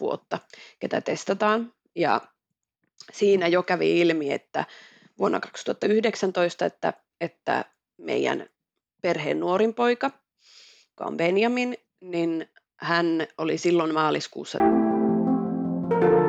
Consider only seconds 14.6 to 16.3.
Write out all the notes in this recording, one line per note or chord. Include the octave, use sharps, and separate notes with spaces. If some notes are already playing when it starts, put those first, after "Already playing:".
Already playing: A3 E4 G4
C4
A3
F3
C4
F3
F3
F3
A#4
D3 F4 A4